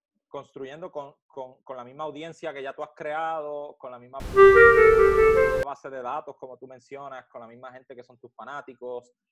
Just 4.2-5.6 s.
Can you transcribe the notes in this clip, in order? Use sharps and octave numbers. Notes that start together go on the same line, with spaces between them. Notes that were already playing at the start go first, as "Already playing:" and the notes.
G4
A#4
A4
G4
A4
C5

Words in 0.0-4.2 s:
construyendo con, con, con, la misma audiencia que ya tú has creado, con la misma